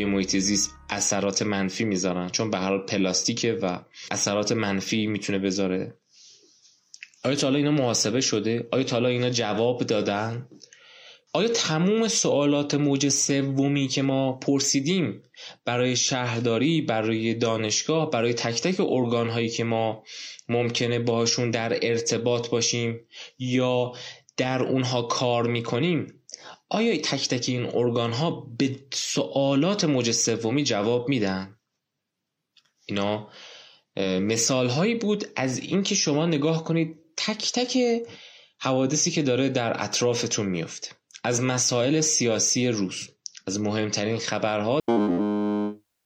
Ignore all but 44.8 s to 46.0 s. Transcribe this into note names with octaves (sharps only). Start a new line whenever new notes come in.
A#2
G#2
F2
G#2